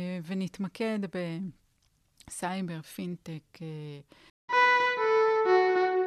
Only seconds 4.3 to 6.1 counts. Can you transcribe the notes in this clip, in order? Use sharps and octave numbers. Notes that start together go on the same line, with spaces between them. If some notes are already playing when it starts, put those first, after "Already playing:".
B4
A4
F#4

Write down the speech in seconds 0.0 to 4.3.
ונתמקד בסייבר, פינטק,